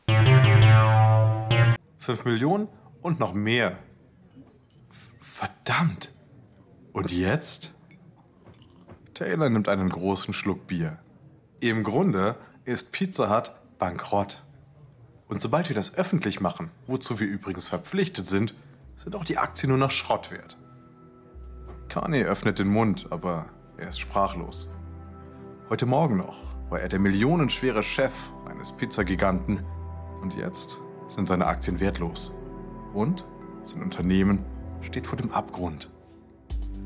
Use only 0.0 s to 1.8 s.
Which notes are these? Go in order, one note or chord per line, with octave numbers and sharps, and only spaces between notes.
A2
C3
A2
A2
A#2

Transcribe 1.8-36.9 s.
5 Millionen und noch mehr. Verdammt. Und jetzt? Taylor nimmt einen großen Schluck Bier. Im Grunde ist Pizza Hut bankrott. Und sobald wir das öffentlich machen, wozu wir übrigens verpflichtet sind, sind auch die Aktien nur noch Schrott wert. Kanye öffnet den Mund, aber er ist sprachlos. Heute Morgen noch war er der millionenschwere Chef eines Pizzagiganten und jetzt sind seine Aktien wertlos. Und sein Unternehmen steht vor dem Abgrund.